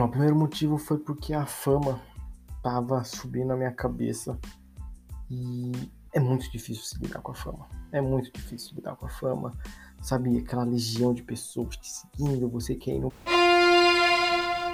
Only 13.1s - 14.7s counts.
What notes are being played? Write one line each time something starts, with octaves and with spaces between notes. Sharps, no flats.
F4 F5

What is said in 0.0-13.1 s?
o primeiro motivo foi porque a fama tava subindo na minha cabeça e é muito difícil se lidar com a fama. É muito difícil lidar com a fama. Sabe, aquela legião de pessoas te seguindo, você quer ir no